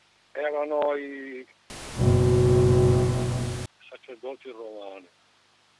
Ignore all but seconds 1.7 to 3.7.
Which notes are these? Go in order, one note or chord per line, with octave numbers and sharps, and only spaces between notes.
F#1 B2